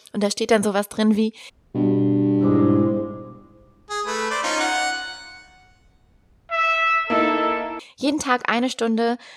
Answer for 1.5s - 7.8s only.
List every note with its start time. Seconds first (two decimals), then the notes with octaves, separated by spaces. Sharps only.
1.75 G2 B2
2.41 G#2 G#3 E4 C5 D6
3.90 G#4
4.06 A3 B4
4.31 C5 D5
4.43 C#4 D#4 F4
4.60 F#5
6.51 E5
7.10 A#3 D#4 E4 A4